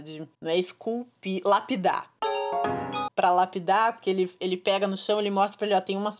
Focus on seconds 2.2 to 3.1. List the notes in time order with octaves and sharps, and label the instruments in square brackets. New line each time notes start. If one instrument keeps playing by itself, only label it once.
[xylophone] G#4 C#5 G5 [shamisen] A4
[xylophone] A#5
[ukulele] F5 [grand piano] C#6
[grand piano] G1 C3 F3 [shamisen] G#3 [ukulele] C#4
[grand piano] G2 C3
[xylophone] B4 G#5 D#6